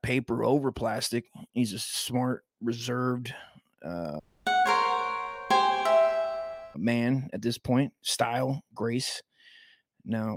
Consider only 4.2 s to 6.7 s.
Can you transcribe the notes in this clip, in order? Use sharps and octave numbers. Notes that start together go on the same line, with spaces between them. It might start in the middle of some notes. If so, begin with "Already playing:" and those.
F#5
A#4 C5 C#5
G4 C5 G#5
E5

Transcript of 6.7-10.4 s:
man at this point. Style, grace. Now,